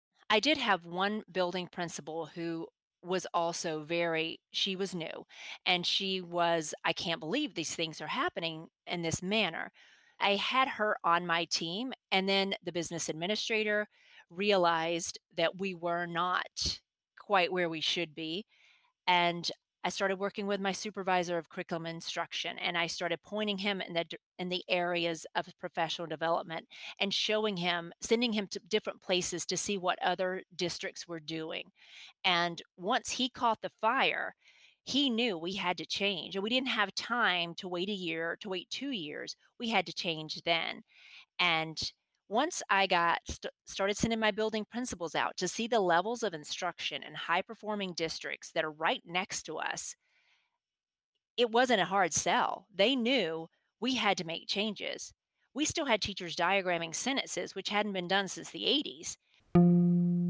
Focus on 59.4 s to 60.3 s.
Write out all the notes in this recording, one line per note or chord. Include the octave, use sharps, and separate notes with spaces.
F3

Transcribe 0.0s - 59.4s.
I did have one building principal who was also very she was new and she was I can't believe these things are happening in this manner I had her on my team, and then the business administrator realized that we were not quite where we should be. And I started working with my supervisor of curriculum instruction and I started pointing him in the in the areas of professional development and showing him sending him to different places to see what other districts were doing. And once he caught the fire, he knew we had to change and we didn't have time to wait a year to wait two years we had to change then and once i got st- started sending my building principals out to see the levels of instruction in high performing districts that are right next to us it wasn't a hard sell they knew we had to make changes we still had teachers diagramming sentences which hadn't been done since the 80s